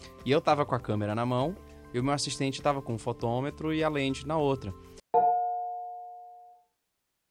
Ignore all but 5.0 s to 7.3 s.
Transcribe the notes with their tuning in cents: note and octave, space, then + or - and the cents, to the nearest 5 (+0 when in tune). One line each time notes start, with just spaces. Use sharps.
A#4 +5 F5 +45 A5 +0